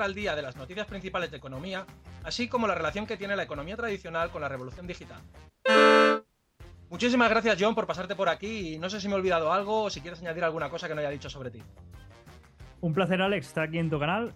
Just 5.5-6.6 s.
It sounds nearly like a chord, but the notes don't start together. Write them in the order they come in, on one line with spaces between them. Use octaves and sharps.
C5 A3 A4 D4